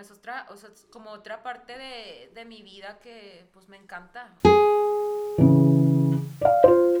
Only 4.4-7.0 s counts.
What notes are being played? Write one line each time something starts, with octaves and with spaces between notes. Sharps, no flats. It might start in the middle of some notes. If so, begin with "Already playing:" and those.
G#4
C#3 E3
D5 F5
F4 C5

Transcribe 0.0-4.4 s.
es otra, o sea, es como otra parte de, de mi vida que pues me encanta,